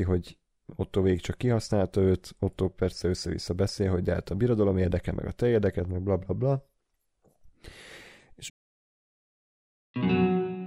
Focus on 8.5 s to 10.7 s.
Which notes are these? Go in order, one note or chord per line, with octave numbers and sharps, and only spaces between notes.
B2
F#2
F#3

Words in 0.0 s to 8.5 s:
hogy Otto végig csak kihasználta őt, Otto persze össze-vissza beszél, hogy de hát a birodalom érdeke, meg a te érdeked, meg bla bla bla. És